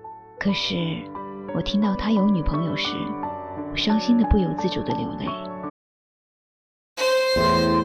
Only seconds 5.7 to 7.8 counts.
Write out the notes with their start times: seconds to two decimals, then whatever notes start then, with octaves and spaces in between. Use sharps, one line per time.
6.97 C5
7.36 E2 A2 C6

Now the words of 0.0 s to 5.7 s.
可是我听到他有女朋友时，我伤心的不由自主的流泪；